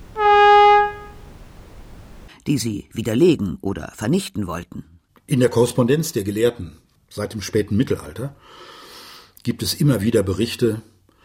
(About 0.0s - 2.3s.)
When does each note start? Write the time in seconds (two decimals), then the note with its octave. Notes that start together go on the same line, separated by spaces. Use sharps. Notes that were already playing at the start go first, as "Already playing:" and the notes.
0.18 G#4